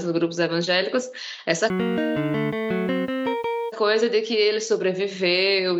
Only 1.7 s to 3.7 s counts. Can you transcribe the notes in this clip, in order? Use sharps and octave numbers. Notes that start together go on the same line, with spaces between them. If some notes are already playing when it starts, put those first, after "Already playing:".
Already playing: F#3
A#3
D#4
D3
A3
A3
F#3
C4
C4
A#4
A#4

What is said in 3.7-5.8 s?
coisa de que ele sobreviveu